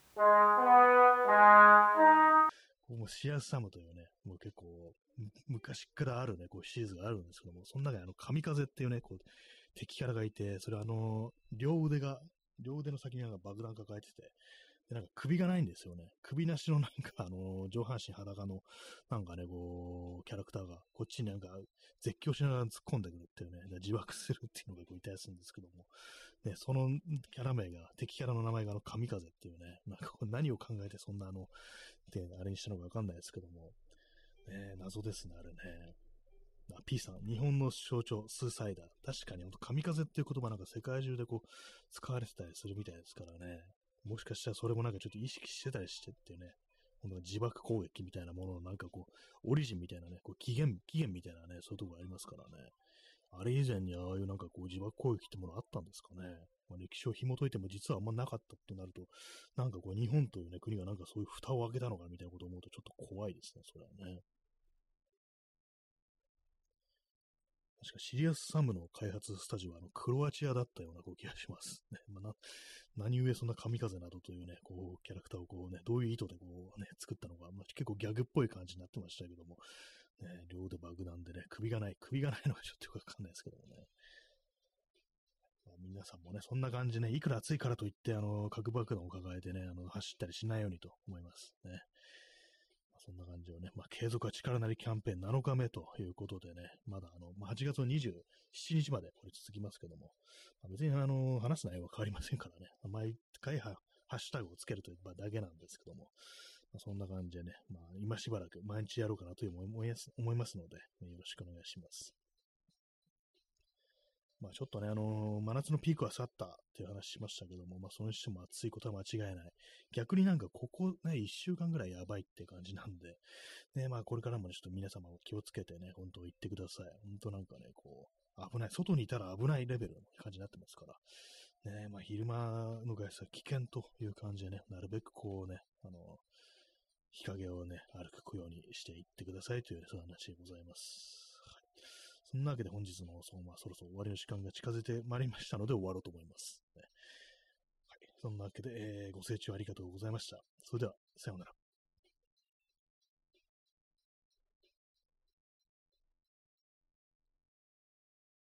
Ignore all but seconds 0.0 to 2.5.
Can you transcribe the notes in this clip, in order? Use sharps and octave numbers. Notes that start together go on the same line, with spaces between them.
G#3
B3
G#3
D#4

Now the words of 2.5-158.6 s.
こもシリアスサムというね、もう結構昔からあるね、こうシリーズがあるんですけども、その中にあの神風っていうね、こう敵キャラがいて、それあの、両腕が、両腕の先になんか爆弾抱えてて、で、なんか首がないんですよね。首なしのなんか、あの上半身裸の、なんかね、こう、キャラクターが、こっちになんか、絶叫しながら突っ込んでくるっていうね、自爆するっていうのがこういたりするんですけども、ね、そのキャラ名が、敵キャラの名前があの、神風っていうね、なんかこう何を考えてそんなあの、で、あれにしたのかわかんないですけども、ね、謎ですね、あれね。あ、P さん、日本の象徴、スーサイダー。確かに、ほんと、神風っていう言葉なんか世界中でこう、使われてたりするみたいですからね。もしかしたらそれもなんかちょっと意識してたりしてってね、この自爆攻撃みたいなもののなんかこう、オリジンみたいなね、こう起源、起源みたいなね、そういうところありますからね。あれ以前にああいうなんかこう自爆攻撃ってものあったんですかね。まあ、歴史を紐解いても実はあんまなかったってなると、なんかこう日本というね、国がなんかそういう蓋を開けたのかみたいなことを思うとちょっと怖いですね、それはね。確かシリアスサムの開発スタジオはあのクロアチアだったようなこう気がします。ねまあ、何故そんな神風などというね、こうキャラクターをこうね、どういう意図でこうね、作ったのか、まあ、結構ギャグっぽい感じになってましたけども、ね、両腕爆弾でね、首がない、首がないのがちょっとよくわかんないですけどもね。まあ、皆さんもね、そんな感じね、いくら暑いからといって、あの、核爆弾を抱えてね、あの、走ったりしないようにと思いますね。そんな感じをね、まあ、継続は力なりキャンペーン7日目ということでね、まだあの、まあ、8月の27 日までこれ続きますけども、まあ、別にあの、話す内容は変わりませんからね、毎回ハッシュタグをつけるというだけなんですけども、まあ、そんな感じでね、まあ、今しばらく毎日やろうかなという思い思いますので、よろしくお願いします。まあちょっとね、あのー、真夏のピークは去ったっていう話しましたけども、まあそれにしても暑いことは間違いない。逆になんかここね、一週間ぐらいやばいって感じなんで、ね、まあこれからもちょっと皆様も気をつけてね、本当言ってください。本当なんかね、こう、危ない、外にいたら危ないレベルの感じになってますから。ね、まあ昼間の外出は危険という感じでね、なるべくこうね、あの、日陰をね、歩くようにしていってくださいという、そういう話でございます。そんなわけで本日の、放送は、そろそろ終わりの時間が近づいてまいりましたので終わろうと思います。はい。そんなわけで、えー、ご清聴ありがとうございました。それでは、さようなら。